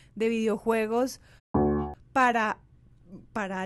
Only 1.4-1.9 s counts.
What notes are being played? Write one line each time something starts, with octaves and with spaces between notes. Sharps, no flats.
D2